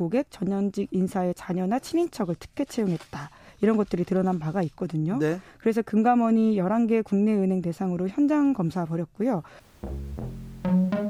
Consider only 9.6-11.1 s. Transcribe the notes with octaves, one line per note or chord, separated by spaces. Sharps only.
C#2
F1
F#3
G#3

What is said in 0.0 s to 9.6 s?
고객, 전현직 인사의 자녀나 친인척을 특혜 채용했다. 이런 것들이 드러난 바가 있거든요. 네. 그래서 금감원이 11개 국내 은행 대상으로 현장 검사 벌였고요.